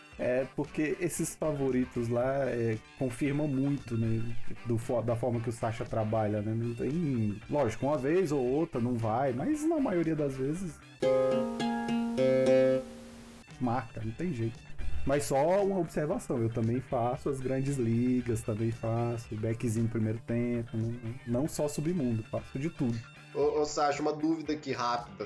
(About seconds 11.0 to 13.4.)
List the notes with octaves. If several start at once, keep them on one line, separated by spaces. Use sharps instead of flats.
C3 G#4 C5
A#3
A#3 F5 G#5
A#3
C3
C3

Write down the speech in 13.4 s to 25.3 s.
marca, não tem jeito. Mas só uma observação, eu também faço as grandes ligas, também faço backzinho no primeiro tempo, não, não só submundo, faço de tudo. Ô, ô Sasha, uma dúvida aqui rápida.